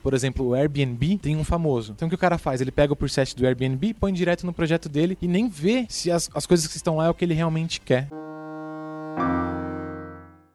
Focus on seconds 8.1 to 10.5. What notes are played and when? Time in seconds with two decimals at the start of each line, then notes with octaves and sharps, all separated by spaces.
8.11 D#3
9.17 F2 D6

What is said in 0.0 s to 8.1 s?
Por exemplo, o Airbnb tem um famoso. Então o que o cara faz? Ele pega o preset do Airbnb, põe direto no projeto dele e nem vê se as, as coisas que estão lá é o que ele realmente quer.